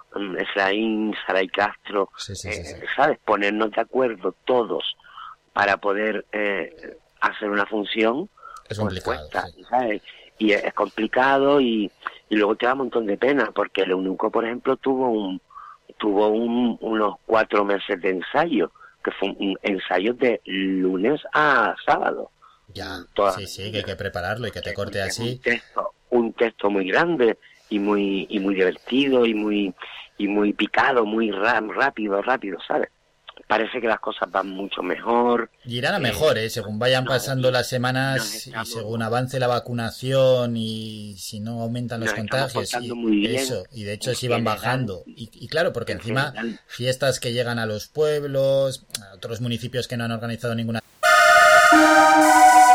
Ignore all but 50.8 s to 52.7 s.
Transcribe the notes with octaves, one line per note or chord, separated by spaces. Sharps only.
D#5 F5 F#6 A6
D#4 G5
F#5 B5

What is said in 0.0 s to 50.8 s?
mm, Efraín, Saray Castro, eh, ¿sabes? Ponernos de acuerdo todos para poder eh, hacer una función. Es complicado, cuesta, ¿sabes? Y es, es complicado y, y luego te da un montón de pena porque el eunuco, por ejemplo, tuvo un tuvo un- unos cuatro meses de ensayo, que fue un ensayo de lunes a sábado. Ya, Toda- sí, sí, que hay que prepararlo y que te corte así. texto, un texto muy grande y muy y muy divertido y muy y muy picado, muy ra- rápido, rápido, ¿sabes? Parece que las cosas van mucho mejor. Y irán a mejor, ¿eh? Según vayan pasando las semanas y según avance la vacunación y si no aumentan los contagios. Y, bien. Eso, y de hecho sí van general. bajando. Y, y claro, porque En encima general. fiestas que llegan a los pueblos, a otros municipios que no han organizado ninguna